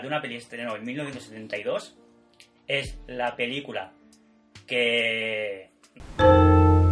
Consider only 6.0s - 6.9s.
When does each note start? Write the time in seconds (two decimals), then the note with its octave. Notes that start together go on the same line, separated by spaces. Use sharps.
6.19 F2 D#3 A4 C5 A5